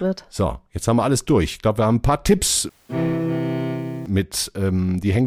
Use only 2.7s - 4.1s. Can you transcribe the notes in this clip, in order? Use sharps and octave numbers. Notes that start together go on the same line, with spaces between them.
C3 E3
C3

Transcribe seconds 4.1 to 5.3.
mit, ähm, die hängen